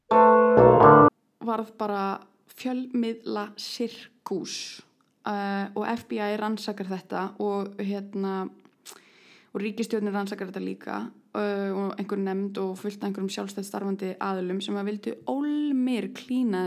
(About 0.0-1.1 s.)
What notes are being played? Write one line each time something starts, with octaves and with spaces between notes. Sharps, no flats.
A3 B4 C5
B1 A#3 F4 A4
A2 D3 D4 A#4 B4